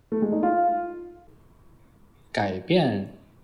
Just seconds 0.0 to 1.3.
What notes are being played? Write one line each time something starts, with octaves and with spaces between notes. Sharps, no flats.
A3
G#3
D#4
F4